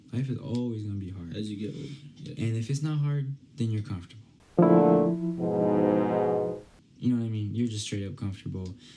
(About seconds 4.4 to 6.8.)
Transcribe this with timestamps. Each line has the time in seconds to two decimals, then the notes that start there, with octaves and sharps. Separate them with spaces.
4.59 A#2 D3 F3 A3 E4
5.39 G#2 B2